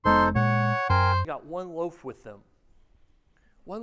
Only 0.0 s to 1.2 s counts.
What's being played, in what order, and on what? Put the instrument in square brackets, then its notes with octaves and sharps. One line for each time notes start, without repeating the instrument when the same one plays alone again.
[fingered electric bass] F1 G#3 B3 [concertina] D#4 A4 C5 [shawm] C6
[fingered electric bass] A#2 G#3 [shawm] C#5 [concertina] F#5
[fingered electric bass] F#2 [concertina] A#4 G5 G#5 [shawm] C5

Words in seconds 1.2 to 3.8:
got one loaf with them. One